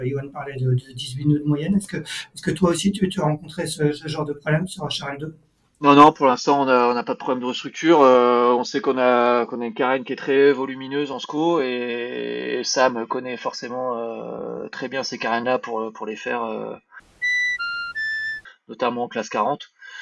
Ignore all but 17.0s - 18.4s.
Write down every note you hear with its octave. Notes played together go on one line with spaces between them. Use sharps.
B6
F6
A6